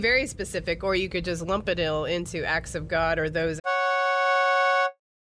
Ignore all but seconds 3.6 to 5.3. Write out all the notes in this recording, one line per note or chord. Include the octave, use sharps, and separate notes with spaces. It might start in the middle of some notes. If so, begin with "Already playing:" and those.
C#5 F#5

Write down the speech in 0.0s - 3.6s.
very specific, or you could just lump it all into acts of God or those